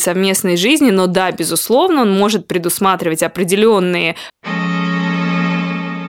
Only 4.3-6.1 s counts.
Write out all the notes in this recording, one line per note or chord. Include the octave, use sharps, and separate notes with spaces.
F3 G#3 A#3 C#4 A4 D#5